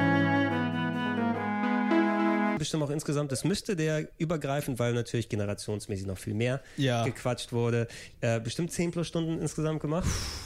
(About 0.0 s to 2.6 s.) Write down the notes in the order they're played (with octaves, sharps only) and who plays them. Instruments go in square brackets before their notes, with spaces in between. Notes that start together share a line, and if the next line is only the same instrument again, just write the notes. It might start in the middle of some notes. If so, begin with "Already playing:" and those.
Already playing: [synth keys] G#2 E3 [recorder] C#4
[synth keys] E3
[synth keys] E3 [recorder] B3
[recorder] B3
[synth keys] E3
[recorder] B3
[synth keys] G#2
[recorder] B3
A#3
[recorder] G#3 [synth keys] B3
[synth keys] B3
E4
E4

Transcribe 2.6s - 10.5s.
bestimmt auch insgesamt, das müsste der übergreifend, weil natürlich generationsmäßig noch viel mehr Ja. gequatscht wurde, äh, bestimmt 10 plus Stunden insgesamt gemacht.